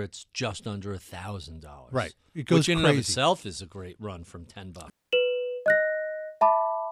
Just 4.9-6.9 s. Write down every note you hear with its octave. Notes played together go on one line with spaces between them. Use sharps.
B4 E7 F#7
D#5 F#6 A#6
E5 A5 B5 D6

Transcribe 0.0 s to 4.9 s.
It's just under a thousand dollars. Right. It goes Which in and of itself is a great run from ten bucks.